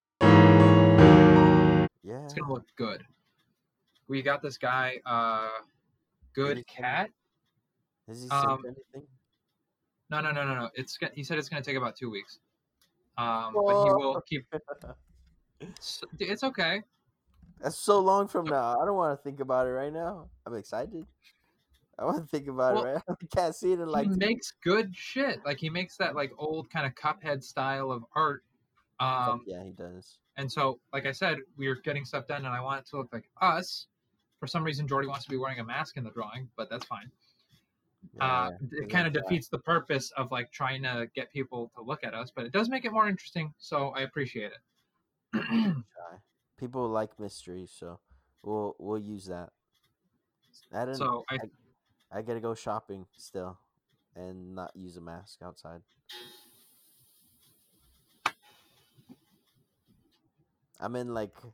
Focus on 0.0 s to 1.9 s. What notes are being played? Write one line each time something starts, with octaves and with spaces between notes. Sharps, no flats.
G#2 E3 A#3 C#5
C#5
D#2 D#3 F#3 A#3
A#5